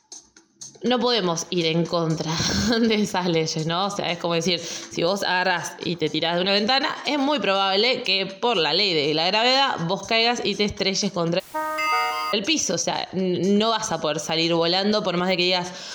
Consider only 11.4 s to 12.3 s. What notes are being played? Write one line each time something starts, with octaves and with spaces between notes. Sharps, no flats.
D#4
D#6 C7 E7
A#4 F#5
C6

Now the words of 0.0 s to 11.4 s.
no podemos ir en contra de esas leyes, ¿no? O sea, es como decir, si vos agarras y te tirás de una ventana, es muy probable que por la ley de la gravedad vos caigas y te estrelles contra